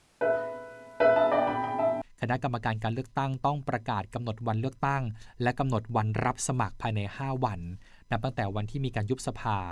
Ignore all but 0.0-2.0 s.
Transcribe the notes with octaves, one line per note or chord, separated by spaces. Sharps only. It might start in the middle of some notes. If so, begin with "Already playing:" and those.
B4 E5
B4 E5
E5 A5
D5 G5
G5 B5
G5 B5
E5 A5